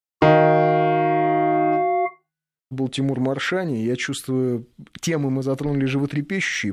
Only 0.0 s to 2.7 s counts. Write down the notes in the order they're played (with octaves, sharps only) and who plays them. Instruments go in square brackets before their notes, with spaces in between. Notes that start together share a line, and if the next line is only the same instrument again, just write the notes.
[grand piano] D#3 [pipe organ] F#4 F5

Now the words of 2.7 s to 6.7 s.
был Тимур Маршани, я чувствую, темы мы затронули животрепещущие,